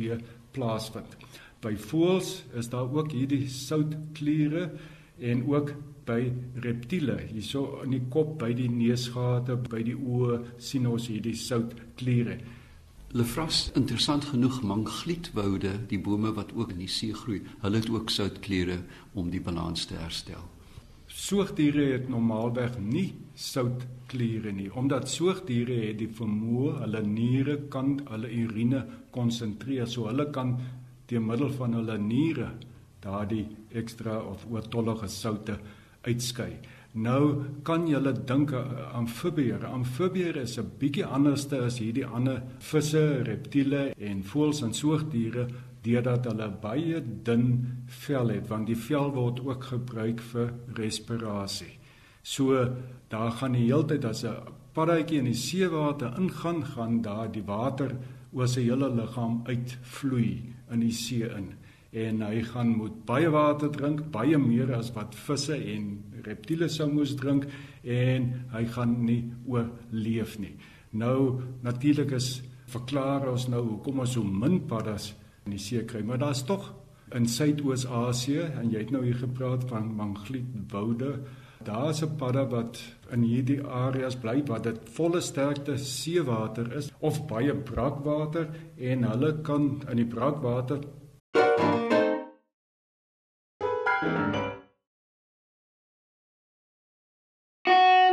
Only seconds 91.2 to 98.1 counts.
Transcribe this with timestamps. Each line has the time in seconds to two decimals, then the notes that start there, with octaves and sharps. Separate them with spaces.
91.35 F#4 A#4 C5 D5 F5 F#5
91.57 G#2 E3 F#3 A#3 D4
91.72 A#3
91.90 A3 C4 D#4 A4 C5
93.61 G#4 A4 B4
93.86 G5 B5 F6 F#6 G#6 C7
94.02 E3 G#3 A#3 C4
94.16 F1 G#2 D3 E6
94.33 C2 C#4 B4 D7 F#7
97.67 F#4